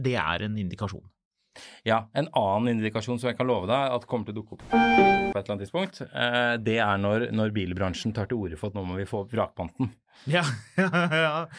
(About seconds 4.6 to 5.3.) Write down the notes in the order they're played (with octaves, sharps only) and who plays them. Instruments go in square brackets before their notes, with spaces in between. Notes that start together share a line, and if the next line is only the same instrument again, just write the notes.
[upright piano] A#3 [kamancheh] G5
[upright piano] G3